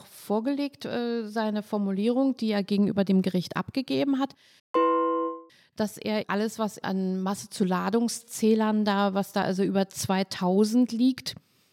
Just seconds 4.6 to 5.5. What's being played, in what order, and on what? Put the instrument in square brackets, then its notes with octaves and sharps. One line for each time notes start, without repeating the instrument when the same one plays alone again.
[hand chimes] E4 B4 C6